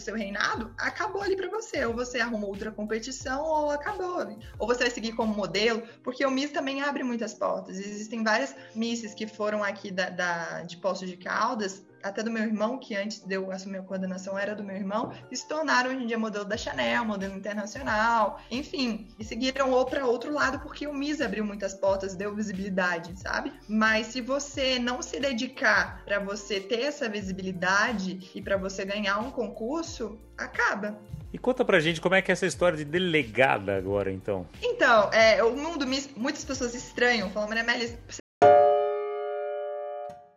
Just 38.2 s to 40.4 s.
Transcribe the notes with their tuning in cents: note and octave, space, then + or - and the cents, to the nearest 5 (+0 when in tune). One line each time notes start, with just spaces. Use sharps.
G#4 +0 D5 +0 F5 +30